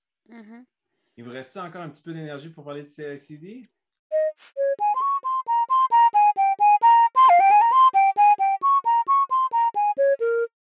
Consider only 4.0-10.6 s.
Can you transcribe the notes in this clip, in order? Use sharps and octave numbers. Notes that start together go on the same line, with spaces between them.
D#5
C#5
G#5
C6
C#6
C6
A#5
C6
A#5
G#5
G5
G#5
A#5
C6
F5
G5
G#5
A#5
C6
G5
G#5
G5
C#6
A#5
C#6
C6
A#5
G#5
C#5
A#4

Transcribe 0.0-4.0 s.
Mm-hmm. Il vous reste encore un petit peu d'énergie pour parler de CICD?